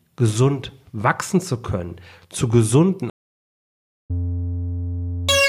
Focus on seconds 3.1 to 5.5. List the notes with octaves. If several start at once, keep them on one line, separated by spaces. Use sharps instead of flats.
F2
C#5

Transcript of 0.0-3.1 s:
gesund wachsen zu können, zu gesunden,